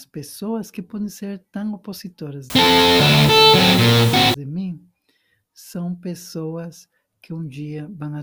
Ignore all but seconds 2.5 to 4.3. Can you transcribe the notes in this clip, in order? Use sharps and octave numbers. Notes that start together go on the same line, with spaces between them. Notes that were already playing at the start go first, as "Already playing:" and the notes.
C4 A4
D2 D4
A4
F#3 C4
A#2
C4 F#4